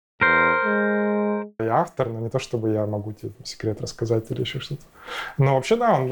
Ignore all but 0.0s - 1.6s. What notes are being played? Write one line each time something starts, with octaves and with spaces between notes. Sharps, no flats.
E2 A#4 C5
G#3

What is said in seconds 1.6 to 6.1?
я автор, но не то, чтобы я могу тебе секрет рассказать или еще что-то. Но вообще, да, он,